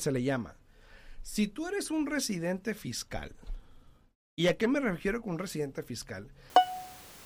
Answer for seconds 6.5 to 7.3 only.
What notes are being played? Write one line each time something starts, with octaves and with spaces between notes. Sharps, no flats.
F#5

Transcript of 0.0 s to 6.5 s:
se le llama. Si tú eres un residente fiscal, ¿y a qué me refiero con un residente fiscal?